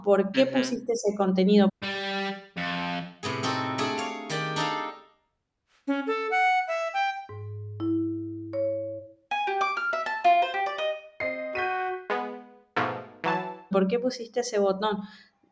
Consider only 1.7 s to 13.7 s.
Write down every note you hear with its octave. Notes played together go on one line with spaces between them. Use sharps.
G3
F2
A2 C3 B3 G#4
C4 D#4 F#4 A4
A3 D4 G#4 D5
C#5 F5
D#3 G4 D5
D4 D#4 A4 F5
C#4
A4
F#5
E5
G5
G#2
E4
C#5
G#5
G4
D6
F6
E5
A5
F4
C5
G4
D5
D#5
C4 D#5 C7
F#4 G6 B6 D#7
G#3 B3
G#2 B2 F3 A3
E3 F#3 A5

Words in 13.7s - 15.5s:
¿Por qué pusiste ese botón?